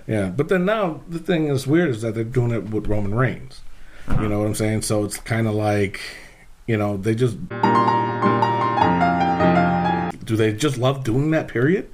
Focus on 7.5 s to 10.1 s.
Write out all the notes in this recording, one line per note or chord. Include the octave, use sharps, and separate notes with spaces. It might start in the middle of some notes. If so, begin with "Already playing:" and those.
Already playing: A#2 G3
A#2 G3 A#5
C6
A#5
A#2 G3 C6
A#5
C6
G#5
F2 C3 F3 A#5
F5
G5
F2 C3 F3 D#5
F5
G#5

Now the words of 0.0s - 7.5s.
Yeah, but then now the thing is weird is that they're doing it with Roman Reigns. Uh-huh. You know what I'm saying? So it's kind of like, you know, they just